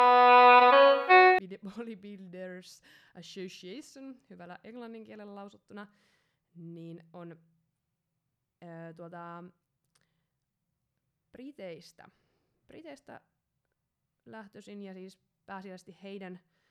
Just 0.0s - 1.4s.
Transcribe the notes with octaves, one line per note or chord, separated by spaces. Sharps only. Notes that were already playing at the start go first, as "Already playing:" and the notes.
Already playing: B3
B3
C#4
F#4